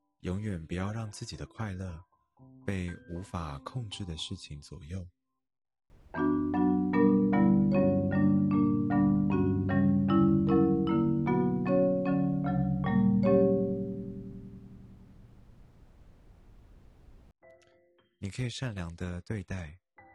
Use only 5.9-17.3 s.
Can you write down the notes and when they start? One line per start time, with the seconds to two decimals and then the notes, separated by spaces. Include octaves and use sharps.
6.14 F#2 E3 B3 D4 F#4
6.54 F#3 B3 D4 F#4
6.93 B2 G3 B3 D4 A#4
7.33 D2 D3 G3 B3 E4
7.72 G2 F#3 C#4 F#4 C#5
8.11 D3 G3 A#3 D4
8.51 A#2 A#3 D4
8.90 D2 D3 G3 B3 D4
9.30 G2 F#3 C#4 F#4
9.69 C#3 E3 G3 C#4
10.08 E2 D3 G3 C#4 E4
10.47 F#3 C#4 E4 A#4
10.87 D3 A#3 E4
11.26 B2 F#3 B3 F#4
11.66 F#3 C#4 F#4 C#5
12.05 D3 F#3 C#4
12.44 D2 C#3 F#3
12.84 A#2 G3 A#3
13.23 F#3 C#4 G4 C#5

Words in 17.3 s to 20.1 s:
你可以善良的对待，